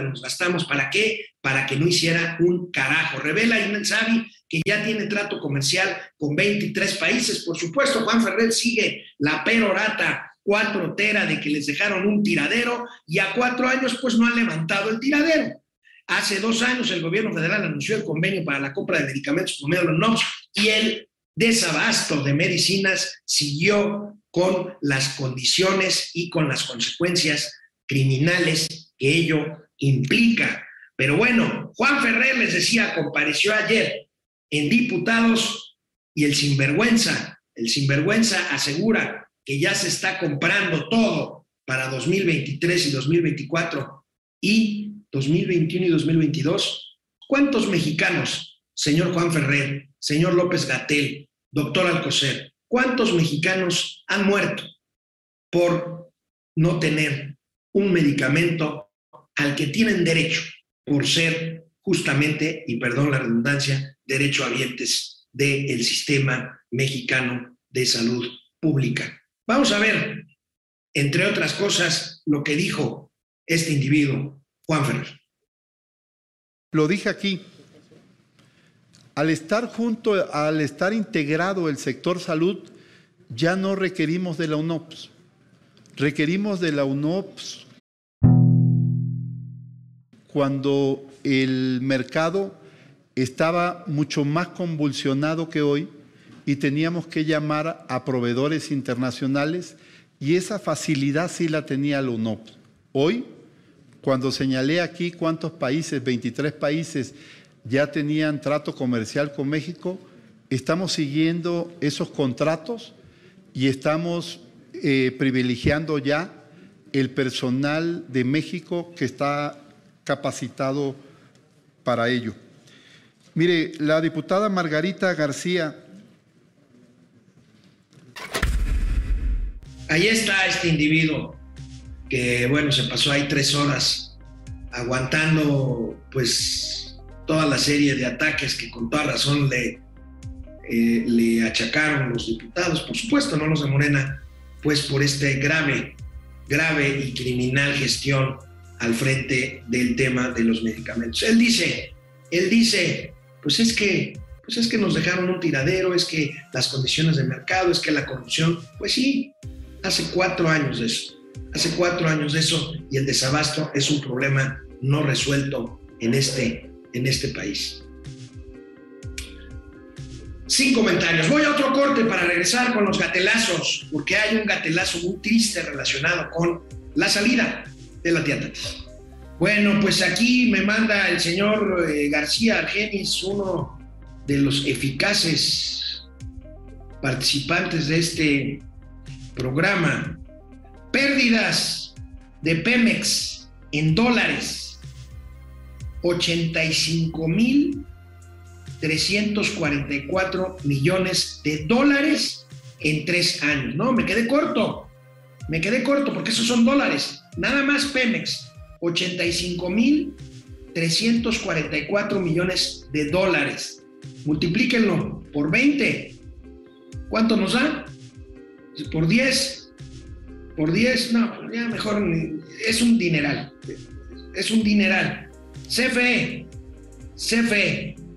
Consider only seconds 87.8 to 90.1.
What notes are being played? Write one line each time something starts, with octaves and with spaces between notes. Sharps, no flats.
B2 E3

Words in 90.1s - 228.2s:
cuando el mercado estaba mucho más convulsionado que hoy y teníamos que llamar a proveedores internacionales y esa facilidad sí la tenía la UNOPS. Hoy, cuando señalé aquí cuántos países, 23 países, ya tenían trato comercial con México, estamos siguiendo esos contratos y estamos eh, privilegiando ya el personal de México que está capacitado para ello. Mire, la diputada Margarita García. Ahí está este individuo que, bueno, se pasó ahí tres horas aguantando, pues, toda la serie de ataques que con toda razón le, eh, le achacaron los diputados, por supuesto, no los de Morena, pues por este grave grave y criminal gestión al frente del tema de los medicamentos. Él dice, él dice, pues es que, pues es que nos dejaron un tiradero, es que las condiciones de mercado, es que la corrupción, pues sí, hace cuatro años de eso, hace cuatro años de eso y el desabasto es un problema no resuelto en este, en este país. Sin comentarios. Voy a otro corte para regresar con los gatelazos, porque hay un gatelazo muy triste relacionado con la salida de la tía Bueno, pues aquí me manda el señor eh, García Argenis, uno de los eficaces participantes de este programa. Pérdidas de Pemex en dólares. 85 mil 344 millones de dólares en tres años. No, me quedé corto, me quedé corto porque esos son dólares. Nada más Pemex, 85 mil 344 millones de dólares. Multiplíquenlo por 20. ¿Cuánto nos da? Por 10. Por 10, no, ya mejor, es un dineral. Es un dineral. CFE, CFE,